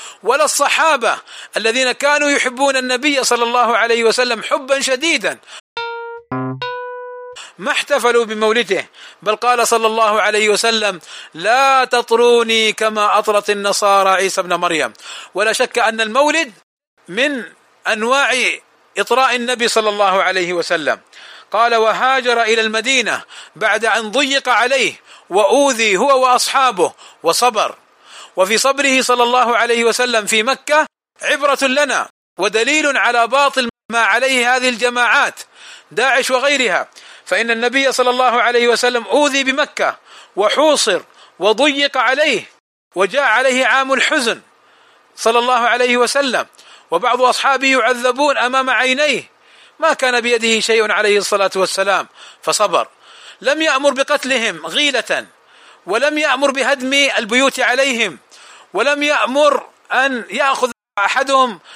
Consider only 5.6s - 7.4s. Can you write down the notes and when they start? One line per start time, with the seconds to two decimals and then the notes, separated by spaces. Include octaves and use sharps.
5.77 A#4
6.32 C3
6.62 B4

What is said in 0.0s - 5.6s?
ولا الصحابة الذين كانوا يحبون النبي صلى الله عليه وسلم حبا شديدا